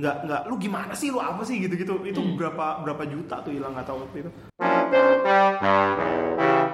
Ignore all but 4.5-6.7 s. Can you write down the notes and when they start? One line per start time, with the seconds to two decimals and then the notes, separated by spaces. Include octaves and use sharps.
4.61 F3 F#3 A#3 C#4 D4 E4
4.91 B1 C#4 D4 C5
5.25 G3
5.61 G2
5.96 B1 E2
6.37 C#3 E3 E4 G4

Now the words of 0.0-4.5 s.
nggak nggak lu gimana sih? Lu apa sih? gitu gitu itu Hmm. berapa berapa juta tuh hilang nggak tahu waktu itu.